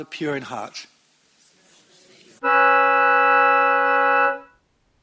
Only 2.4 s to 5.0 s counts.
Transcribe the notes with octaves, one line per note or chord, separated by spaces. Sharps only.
C#4 B4 E6